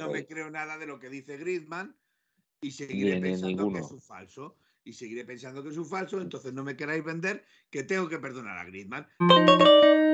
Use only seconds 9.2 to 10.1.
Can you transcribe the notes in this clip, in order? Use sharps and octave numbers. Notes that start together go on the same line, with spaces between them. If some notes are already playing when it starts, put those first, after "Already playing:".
Already playing: F3
C5
D#4
C#5
D#4 C#5
D5
D#4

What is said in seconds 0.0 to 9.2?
no me creo nada de lo que dice Griezmann y seguiré pensando que es un falso. Y seguiré pensando que es un falso, entonces no me queráis vender que tengo que perdonar a Griezmann